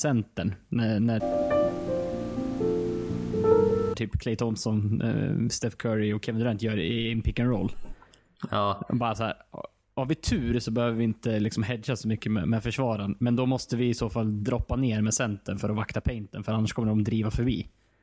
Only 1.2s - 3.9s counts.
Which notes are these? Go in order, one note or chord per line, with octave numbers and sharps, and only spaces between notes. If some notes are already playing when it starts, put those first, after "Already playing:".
Already playing: F3 C4 D5 F5 G5
D5
C4
D5
F3
D5
F3 C5
A#1
C4
F3 A4
A#2
A#1
G2 A4
A4
A#4
G2
A#4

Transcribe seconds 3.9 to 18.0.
typ Clay Thompson, eh, Steph Curry och Kevin Durant gör i en pick and roll. Ja, Bara så här, har vi tur så behöver vi inte liksom hedga så mycket med, med försvaren. Men då måste vi i så fall droppa ner med centern för att vakta painten, för annars kommer de driva förbi.